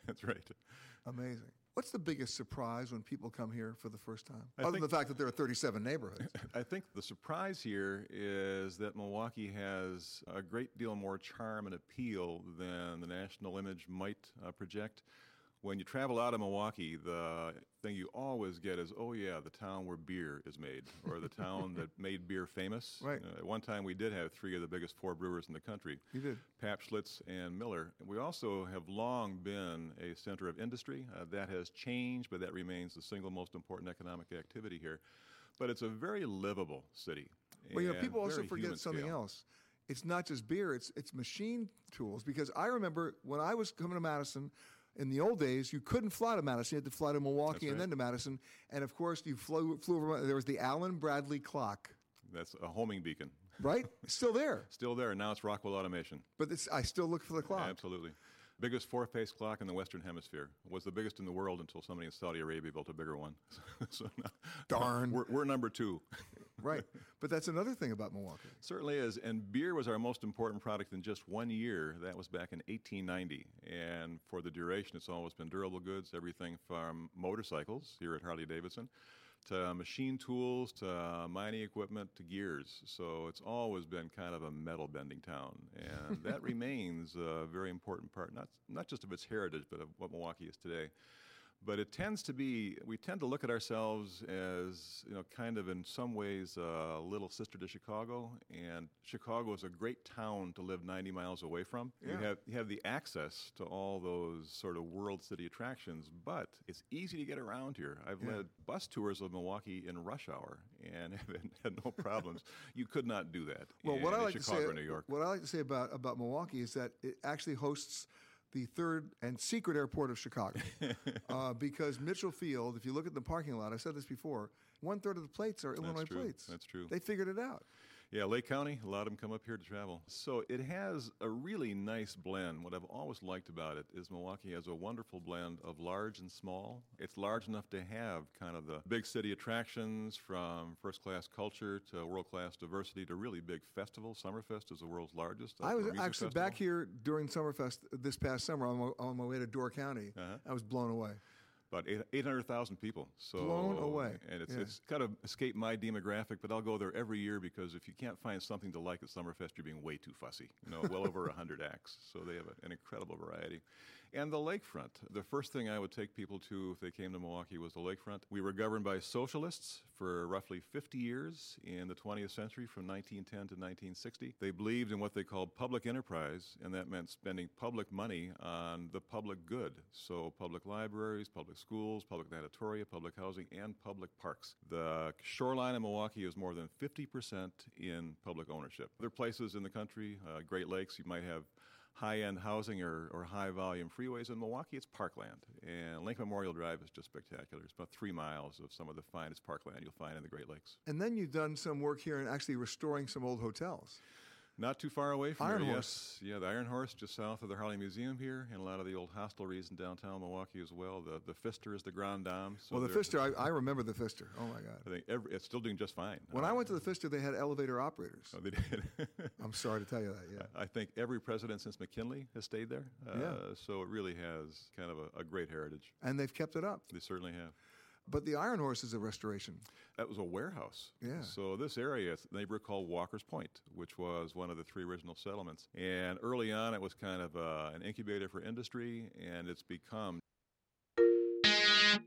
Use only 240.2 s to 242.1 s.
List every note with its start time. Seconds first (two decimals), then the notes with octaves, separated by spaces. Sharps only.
240.97 F4 A#4
241.45 G#3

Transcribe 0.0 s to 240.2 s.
That's right. Amazing. What's the biggest surprise when people come here for the first time? I Other think- than the fact that there are 37 neighborhoods. I think the surprise here is that Milwaukee has a great deal more charm and appeal than the national image might uh, project. When you travel out of Milwaukee, the thing you always get is, oh, yeah, the town where beer is made, or the town that made beer famous. Right. Uh, at one time, we did have three of the biggest four brewers in the country You did. Pabst Schlitz and Miller. We also have long been a center of industry. Uh, that has changed, but that remains the single most important economic activity here. But it's a very livable city. Well, you know, people also forget something scale. else. It's not just beer; it's it's machine tools. Because I remember when I was coming to Madison. In the old days, you couldn't fly to Madison. You had to fly to Milwaukee That's and then to Madison. And of course, you flew, flew over. There was the Allen Bradley clock, That's a homing beacon. right? Still there. Still there. Now it's Rockwell Automation. But it's, I still look for the clock. Absolutely. Biggest four-phase clock in the Western Hemisphere. Was the biggest in the world until somebody in Saudi Arabia built a bigger one. so now, Darn. We're, we're number two. Right. But that's another thing about Milwaukee. Certainly is. And beer was our most important product in just one year. That was back in 1890. And for the duration, it's always been durable goods, everything from motorcycles here at Harley Davidson to machine tools to mining equipment to gears. So it's always been kind of a metal bending town. And that remains a very important part, not, not just of its heritage, but of what Milwaukee is today. But it tends to be, we tend to look at ourselves as, you know, kind of in some ways a little sister to Chicago. And Chicago is a great town to live 90 miles away from. You, have, you have the access to all those sort of world city attractions, but it's easy to get around here. I've Yeah. led bus tours of Milwaukee in rush hour and had no problems. you could not do that Well, in, what I like Chicago to or say, New York. what I like to say about about Milwaukee is that it actually hosts the third and secret airport of Chicago, uh, because Mitchell Field. If you look at the parking lot, I said this before. One third of the plates are Illinois true. plates. That's true. They figured it out. Yeah, Lake County, a lot of them come up here to travel. So it has a really nice blend. What I've always liked about it is Milwaukee has a wonderful blend of large and small. It's large enough to have kind of the big city attractions from first class culture to world class diversity to really big festivals. Summerfest is the world's largest. I was actually festival. back here during Summerfest this past summer on my, on my way to Door County. Uh-huh. I was blown away. About 800,000 people. So Blown away. And it's, Yeah. it's kind of escaped my demographic, but I'll go there every year because if you can't find something to like at Summerfest, you're being way too fussy. You know, well over 100 acts. So they have a, an incredible variety. And the lakefront. The first thing I would take people to if they came to Milwaukee was the lakefront. We were governed by socialists for roughly 50 years in the 20th century from 1910 to 1960. They believed in what they called public enterprise, and that meant spending public money on the public good. So public libraries, public schools, public sanatoria, public housing, and public parks. The shoreline of Milwaukee is more than 50% in public ownership. Other places in the country, uh, Great Lakes, you might have high-end housing or, or high-volume freeways. In Milwaukee, it's parkland, and Lake Memorial Drive is just spectacular. It's about three miles of some of the finest parkland you'll find in the Great Lakes. And then you've done some work here in actually restoring some old hotels. Not too far away from Iron here, Horse. yes. Yeah, the Iron Horse, just south of the Harley Museum here, and a lot of the old hostelries in downtown Milwaukee as well. The the Pfister is the Grand Dame. so well, the they're- I, I remember the Pfister. Oh my God! I think every, it's still doing just fine. When I went to the Pfister, they had elevator operators. Oh, they did. I'm sorry to tell you that. Yeah. I think every president since McKinley has stayed there. Uh, Yeah. So it really has kind of a, a great heritage. And they've kept it up. They certainly have. But the Iron Horse is a restoration. That was a warehouse. Yeah. So this area, a neighborhood called Walker's Point, which was one of the three original settlements. And early on, it was kind of uh, an incubator for industry, and it's become